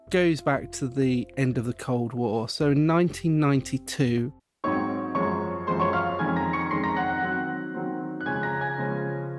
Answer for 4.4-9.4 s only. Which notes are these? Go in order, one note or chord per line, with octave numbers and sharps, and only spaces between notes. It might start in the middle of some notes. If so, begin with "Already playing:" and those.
G#2 F#3 C4 D#4 C#5 C#6
F#2 F3 G#3 C#5 C#6
F#2 F3 G#3 C5 C6
C#5 C#6
F5 F6
F2 D#3 G#3 C#4 G#5 G#6
A#5 A#6
C#6 C#7
F2 D#3 G#3 C#4 C6 C7
A#5 A#6
F#5 F#6
F#5 F#6
D#3 F#3 C4
D#3 F#3 C4
F#6
C#3 F3 G#3 C#4 G#5 G#6
A#5 A#6
G#5 G#6
C#3 F3 G#3 C#4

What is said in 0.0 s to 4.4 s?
goes back to the end of the Cold War. So, in 1992,